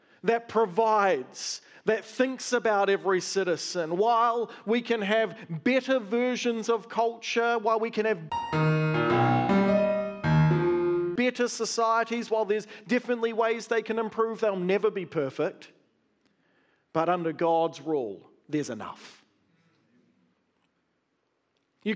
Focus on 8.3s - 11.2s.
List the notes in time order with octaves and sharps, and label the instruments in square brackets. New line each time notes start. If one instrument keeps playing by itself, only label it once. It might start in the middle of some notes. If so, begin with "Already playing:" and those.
[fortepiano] A#5
D#3
A#2
B1
G3
D#5
D#2
F3